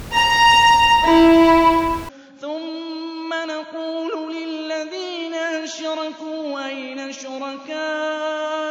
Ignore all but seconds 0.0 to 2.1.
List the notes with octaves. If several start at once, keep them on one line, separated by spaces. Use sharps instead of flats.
A#5
E4